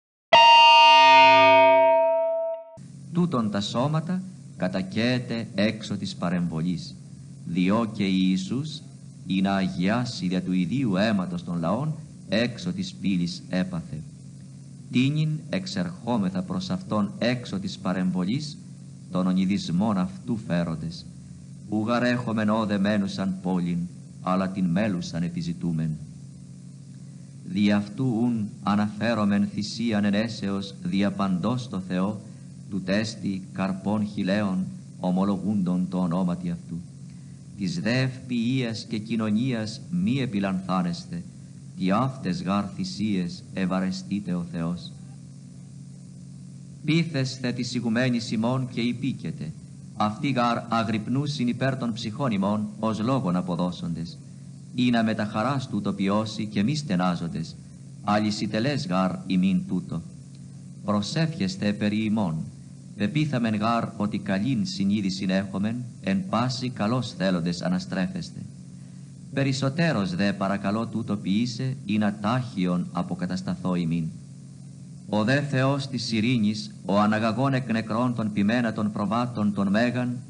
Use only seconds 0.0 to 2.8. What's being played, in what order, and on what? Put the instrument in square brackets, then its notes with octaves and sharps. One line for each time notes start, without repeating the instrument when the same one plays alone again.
[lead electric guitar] E5 A#5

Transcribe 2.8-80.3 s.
τούτον τα σώματα κατακαίεται έξω της παρεμβολής, διό και Ιησούς ή να αγιάσει δια του ιδίου αίματος των λαών έξω της πύλης έπαθε. Τίνιν εξερχόμεθα προς Αυτόν έξω της παρεμβολής των ονειδισμών αυτού φέροντες, ουγαρέχομεν όδε μένουσαν πόλην, αλλά την μέλουσαν επιζητούμεν. Δι' αυτού ουν αναφέρομεν θυσίαν ενέσεως διαπαντός το Θεό του τέστη καρπών χιλέων ομολογούντων το ονόματι αυτού. Της δε ευποιίας και κοινωνίας μη επιλανθάνεστε τι αυτές γάρ θυσίες ευαρεστείτε ο Θεός πείθεσθε τη ηγουμένης ημών και υπήκετε αυτοί γάρ αγρυπνούσιν υπέρ των ψυχών ημών ως λόγων αποδώσοντες ή να με τα χαράς του το ποιώσει και μη στενάζοντες, αλυσιτελές γάρ ημίν τούτο. Προσεύχεστε περί ημών, πεπίθαμεν γάρ ότι καλήν συνείδηση έχομεν, εν πάση καλώς θέλοντες αναστρέφεστε. Περισσότερος δε παρακαλώ τούτο ποιήσε, ή να τάχιον αποκατασταθώ ημίν. Ο δε Θεός της ειρήνης, ο αναγαγών εκ νεκρών των πιμένα των προβάτων των Μέγαν,